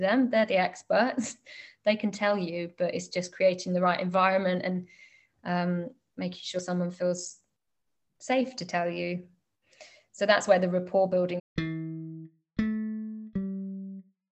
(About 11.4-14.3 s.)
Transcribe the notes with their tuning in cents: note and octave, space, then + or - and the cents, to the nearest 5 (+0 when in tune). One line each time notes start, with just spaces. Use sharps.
E3 -40
A3 -25
G3 -25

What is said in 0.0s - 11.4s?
them. They're the experts. They can tell you but it's just creating the right environment and um, making sure someone feels safe to tell you so that's where the rapport building